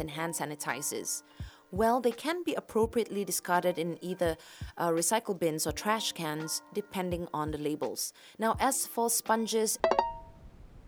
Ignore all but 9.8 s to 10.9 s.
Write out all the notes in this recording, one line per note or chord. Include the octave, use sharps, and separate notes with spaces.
E5
C#5
A#5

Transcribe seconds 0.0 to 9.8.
and hand sanitizers well, they can be appropriately discarded in either uh, recycle bins or trash cans, depending on the labels. Now, as for sponges